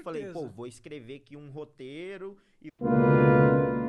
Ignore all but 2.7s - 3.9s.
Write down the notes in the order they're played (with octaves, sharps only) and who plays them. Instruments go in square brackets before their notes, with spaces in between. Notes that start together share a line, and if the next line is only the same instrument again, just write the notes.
[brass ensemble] C#2 B2 D3 A#3 F4 B4